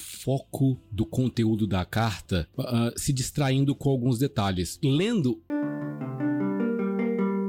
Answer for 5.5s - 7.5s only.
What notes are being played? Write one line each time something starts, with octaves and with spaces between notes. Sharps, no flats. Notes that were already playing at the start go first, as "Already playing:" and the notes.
Already playing: D4
D2
D2
C3
D4
G3
A#3
G3
A#3
G3